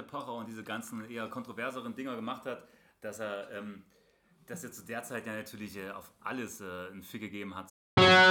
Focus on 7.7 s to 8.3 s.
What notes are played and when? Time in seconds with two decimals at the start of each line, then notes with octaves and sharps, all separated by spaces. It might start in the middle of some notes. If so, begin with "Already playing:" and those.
7.98 F#3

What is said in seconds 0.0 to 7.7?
Pocher und diese ganzen eher kontroverseren Dinger gemacht hat, dass er, ähm, dass er zu der Zeit ja natürlich äh, auf alles äh, einen Fick gegeben hat.